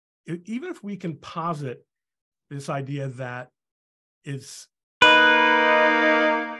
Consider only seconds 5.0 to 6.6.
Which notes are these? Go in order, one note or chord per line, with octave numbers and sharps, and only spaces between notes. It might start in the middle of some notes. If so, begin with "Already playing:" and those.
A#3 D#4 B4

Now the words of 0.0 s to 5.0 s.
even if we can posit this idea that it's